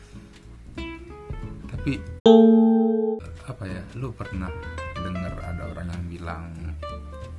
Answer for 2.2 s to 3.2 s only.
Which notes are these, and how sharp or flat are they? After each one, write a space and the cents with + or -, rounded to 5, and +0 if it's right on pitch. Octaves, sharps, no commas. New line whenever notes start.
A3 +45 A4 -40 G5 +0